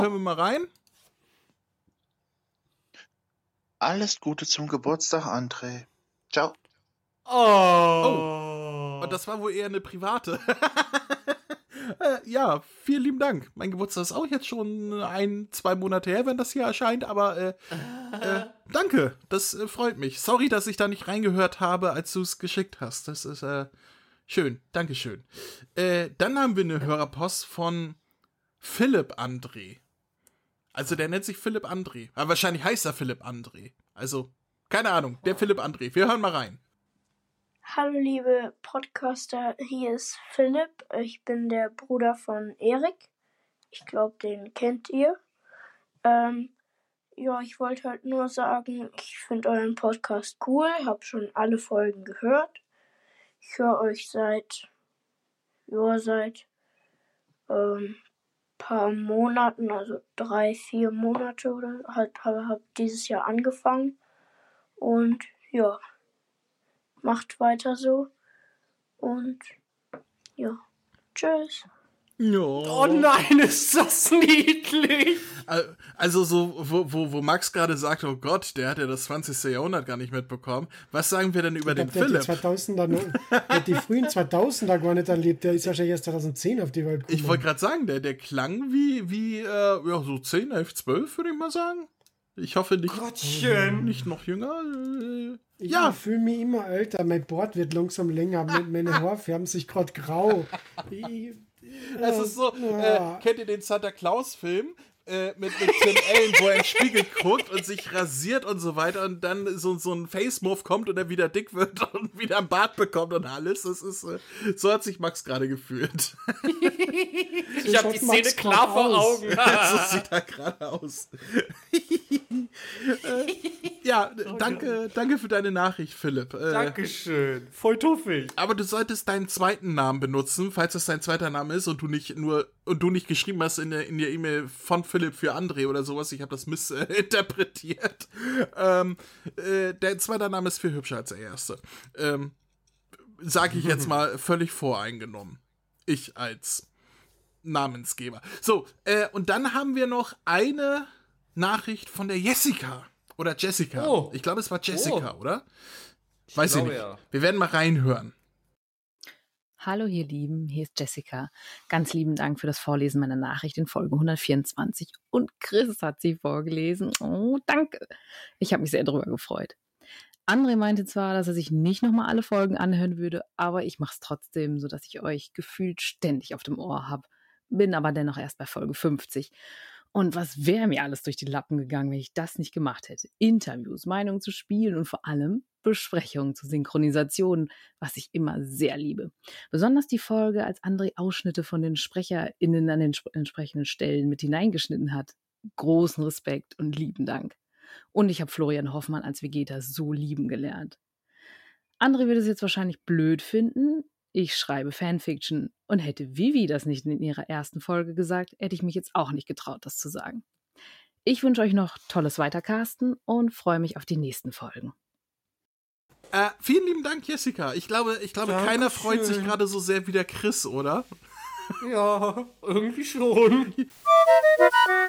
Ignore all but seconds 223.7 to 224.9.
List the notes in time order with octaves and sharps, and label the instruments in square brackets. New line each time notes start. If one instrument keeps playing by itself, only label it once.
[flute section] E5 D6
C5 E5 A#5
D#5
F4 B4 D#5
A#5 B5 F#6
F#4 D6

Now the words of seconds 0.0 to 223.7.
hören wir mal rein. Alles Gute zum Geburtstag, André. Ciao. Oh. oh. Und das war wohl eher eine private. äh, ja, vielen lieben Dank. Mein Geburtstag ist auch jetzt schon ein, zwei Monate her, wenn das hier erscheint, aber äh, äh, danke. Das äh, freut mich. Sorry, dass ich da nicht reingehört habe, als du es geschickt hast. Das ist äh, schön. Dankeschön. Äh, dann haben wir eine Hörerpost von Philipp André. Also der nennt sich Philipp André. Aber wahrscheinlich heißt er Philipp André. Also, keine Ahnung, der Philipp André. Wir hören mal rein. Hallo liebe Podcaster, hier ist Philipp. Ich bin der Bruder von Erik. Ich glaube, den kennt ihr. Ähm, ja, ich wollte halt nur sagen, ich finde euren Podcast cool, habe schon alle Folgen gehört. Ich höre euch seit, ja, seit ähm, paar Monaten, also drei, vier Monate oder halt habe hab dieses Jahr angefangen. Und ja, macht weiter so. Und ja, tschüss. Ja. Oh nein, ist das niedlich. Also so, wo, wo, wo Max gerade sagt, oh Gott, der hat ja das 20. Jahrhundert gar nicht mitbekommen. Was sagen wir denn über den der Philipp? Die, 2000er, der die frühen 2000er gar nicht erlebt. Der ist wahrscheinlich erst 2010 auf die Welt gekommen. Ich wollte gerade sagen, der, der klang wie, wie äh, ja, so 10, 11, 12, würde ich mal sagen. Ich hoffe nicht, Gottchen. nicht noch jünger. Ich ja. fühle mich immer älter. Mein Bord wird langsam länger. Meine Haare färben sich gerade grau. Ich, es ist so, äh, kennt ihr den Santa Claus-Film? Äh, mit, mit Tim Allen, wo er in den Spiegel guckt und sich rasiert und so weiter und dann so, so ein Face-Move kommt und er wieder dick wird und wieder ein Bart bekommt und alles. Das ist, äh, so hat sich Max gerade gefühlt. ich habe die Szene klar vor Augen. so sieht er gerade aus. Ja, danke, danke für deine Nachricht, Philipp. Äh, Dankeschön. Voll tuffig. Aber du solltest deinen zweiten Namen benutzen, falls das dein zweiter Name ist und du nicht nur und du nicht geschrieben hast in der in der E-Mail von Philipp für André oder sowas. Ich habe das missinterpretiert. ähm, äh, der zweite Name ist viel hübscher als der erste. Ähm, sag ich jetzt mal völlig voreingenommen. Ich als Namensgeber. So, äh, und dann haben wir noch eine Nachricht von der Jessica. Oder Jessica. Oh. Ich glaube, es war Jessica, oder? Weiß ich glaube, nicht. ja. Wir werden mal reinhören. Hallo ihr Lieben, hier ist Jessica. Ganz lieben Dank für das Vorlesen meiner Nachricht in Folge 124. Und Chris hat sie vorgelesen. Oh, danke. Ich habe mich sehr darüber gefreut. André meinte zwar, dass er sich nicht nochmal alle Folgen anhören würde, aber ich mache es trotzdem, sodass ich euch gefühlt ständig auf dem Ohr habe. Bin aber dennoch erst bei Folge 50. Und was wäre mir alles durch die Lappen gegangen, wenn ich das nicht gemacht hätte? Interviews, Meinungen zu Spielen und vor allem Besprechungen zu Synchronisationen, was ich immer sehr liebe. Besonders die Folge, als André Ausschnitte von den SprecherInnen an den sp- entsprechenden Stellen mit hineingeschnitten hat. Großen Respekt und lieben Dank. Und ich habe Florian Hoffmann als Vegeta so lieben gelernt. André würde es jetzt wahrscheinlich blöd finden. Ich schreibe Fanfiction und hätte Vivi das nicht in ihrer ersten Folge gesagt, hätte ich mich jetzt auch nicht getraut, das zu sagen. Ich wünsche euch noch tolles Weitercasten und freue mich auf die nächsten Folgen. Äh, vielen lieben Dank, Jessica. Ich glaube, ich glaube, keiner freut sich gerade so sehr wie der Chris, oder? Ja, irgendwie schon.